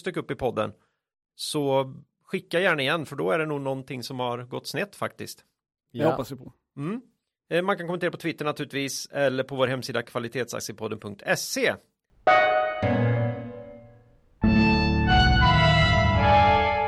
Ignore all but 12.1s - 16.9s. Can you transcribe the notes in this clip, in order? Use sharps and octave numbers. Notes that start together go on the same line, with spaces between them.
D#5 F#5
A#2 B3 C#4
D1 G#1 A2 A3 A5
G1 C2 F#5 F#6
D#3 E5 F5 B5
E1 G2
A4 D5 F5 G#5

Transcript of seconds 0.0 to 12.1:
dök upp i podden så skicka gärna igen för då är det nog någonting som har gått snett faktiskt. Ja. hoppas vi på. Mm. Eh, Man kan kommentera på Twitter naturligtvis eller på vår hemsida kvalitetsaktiepodden.se.